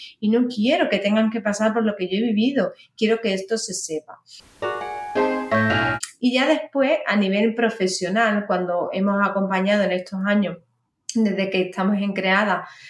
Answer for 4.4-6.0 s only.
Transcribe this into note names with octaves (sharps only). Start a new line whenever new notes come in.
F#4 G#4 A#4 D5
F#5 G#5
C4 D#4 G4 G#4 C5 A5
A2 C#5 E5 G6 A#6
B1 D4 E4 F5 G#5 F6 F7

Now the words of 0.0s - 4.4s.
y no quiero que tengan que pasar por lo que yo he vivido, quiero que esto se sepa.